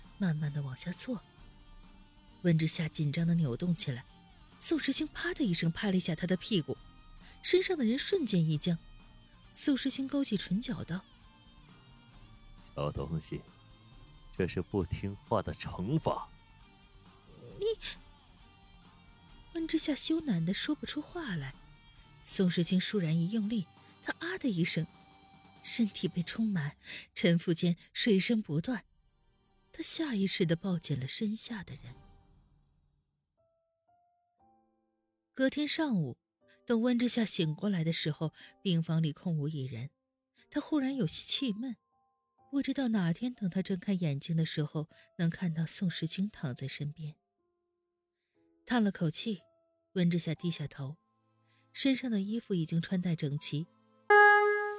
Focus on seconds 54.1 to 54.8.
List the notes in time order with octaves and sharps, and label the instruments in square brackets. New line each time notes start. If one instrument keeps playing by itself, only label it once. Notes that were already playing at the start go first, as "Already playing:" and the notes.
Already playing: [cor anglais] G#4